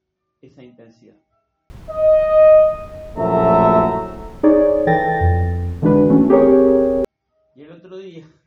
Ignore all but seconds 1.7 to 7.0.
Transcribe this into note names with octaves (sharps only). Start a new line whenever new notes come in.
D#5
A#1 F#2 A2 A3 E5 A#5
D#4 G#4 C#5 D5
E3 A4 G5 A6 A#6
F2
D3 E3 G#3 D4 F#4 B4
E3 A3 C#4
C4 G4 G#4 A#4 C#5